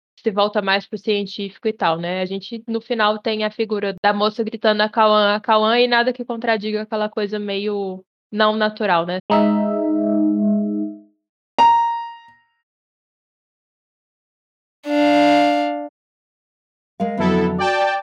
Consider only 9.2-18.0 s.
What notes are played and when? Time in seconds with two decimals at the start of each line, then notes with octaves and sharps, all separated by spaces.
9.30 G#3 D#4 E5
11.59 A#5
14.88 D4 F5
17.00 G#3 A#4 F5
17.18 F2 D3 F#3 B3 E4 A4
17.58 F#4 D5 G5 A5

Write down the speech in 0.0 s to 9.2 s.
se volta mais para o científico e tal, né? A gente, no final, tem a figura da moça gritando a Cauã, a Cauã, e nada que contradiga aquela coisa meio não natural, né?